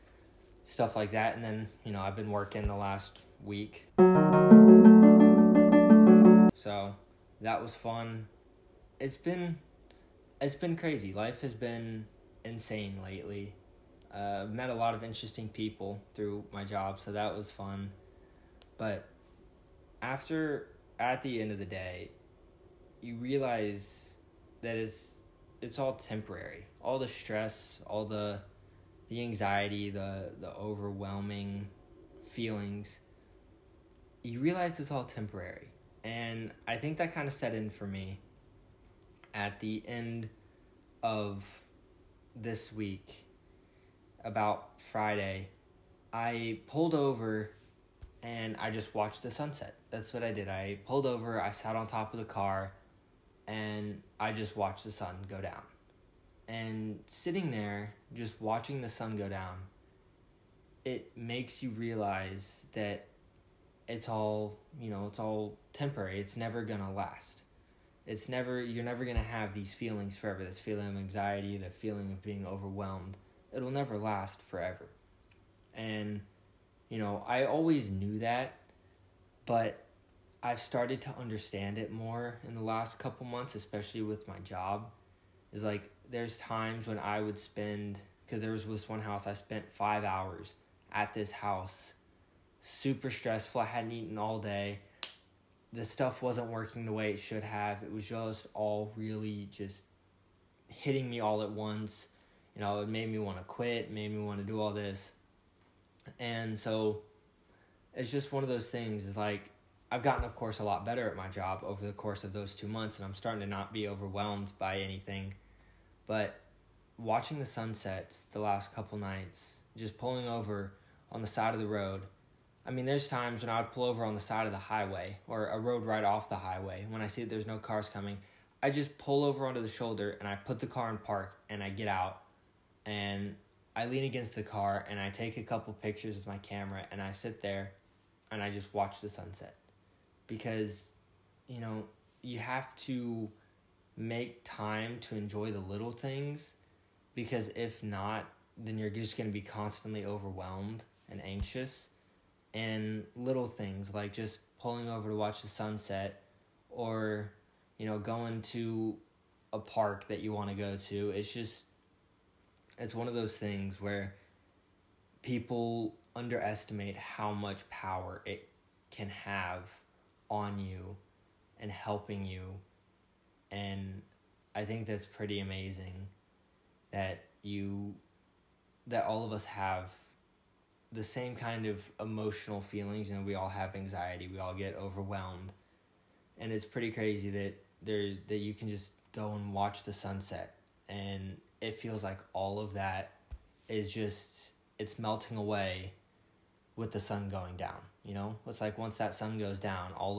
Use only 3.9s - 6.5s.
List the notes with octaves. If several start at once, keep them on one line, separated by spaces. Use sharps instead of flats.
F#3
D#3
D#3
A3
F#3
A3
D4
D4
A3
D4
D4
A3
F#3
F#3